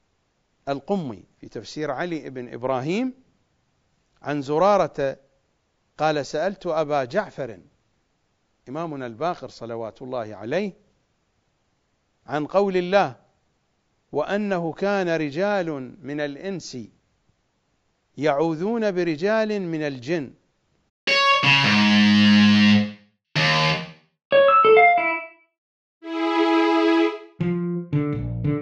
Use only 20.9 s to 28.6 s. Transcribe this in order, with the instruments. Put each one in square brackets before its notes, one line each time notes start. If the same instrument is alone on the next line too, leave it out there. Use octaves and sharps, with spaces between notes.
[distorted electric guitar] C#5
C#3
G#2
D#2
[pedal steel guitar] C#5
E6
A4
F5
E4
[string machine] E4 G#4
[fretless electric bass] F3
D3
A#1
D3